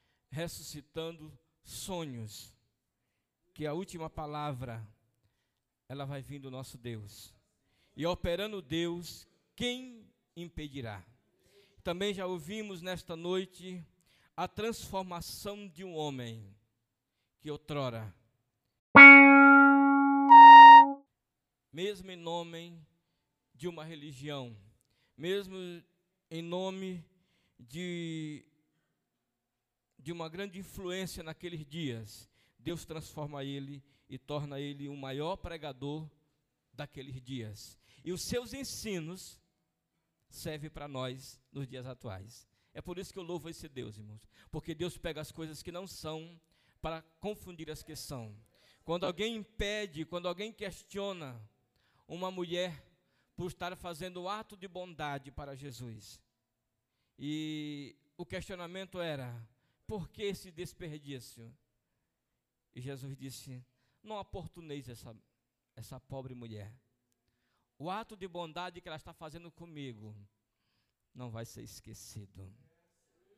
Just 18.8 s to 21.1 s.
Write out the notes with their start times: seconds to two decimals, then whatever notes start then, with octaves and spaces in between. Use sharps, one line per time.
18.96 C#4
20.31 A#5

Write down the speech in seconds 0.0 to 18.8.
ressuscitando sonhos, que a última palavra ela vai vir do nosso Deus. E operando Deus, quem impedirá? Também já ouvimos nesta noite a transformação de um homem que outrora,